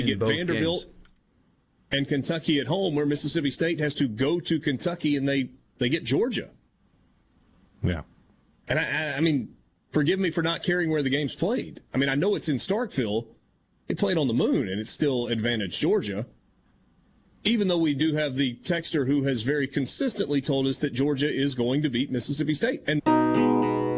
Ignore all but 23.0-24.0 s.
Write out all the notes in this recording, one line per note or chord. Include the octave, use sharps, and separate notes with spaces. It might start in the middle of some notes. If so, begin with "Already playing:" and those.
B2 D#4
G#3 B3
B2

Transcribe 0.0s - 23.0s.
get Vanderbilt games. and Kentucky at home, where Mississippi State has to go to Kentucky and they they get Georgia. Yeah, and I, I mean forgive me for not caring where the game's played. I mean, I know it's in Starkville. It played on the moon, and it's still advantage Georgia. Even though we do have the texter who has very consistently told us that Georgia is going to beat Mississippi State. And